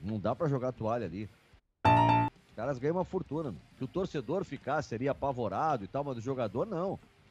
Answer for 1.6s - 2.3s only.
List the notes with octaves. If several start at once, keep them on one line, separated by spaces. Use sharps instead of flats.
A#1 A5
A#5
A5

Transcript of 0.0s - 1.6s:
Não dá para jogar toalha ali